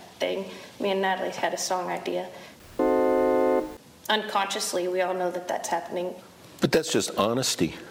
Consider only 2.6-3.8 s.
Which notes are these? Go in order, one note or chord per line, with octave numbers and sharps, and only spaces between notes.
C4 D#4 F#4 A4 C5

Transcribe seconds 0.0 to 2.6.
thing, me and Natalie had a song idea.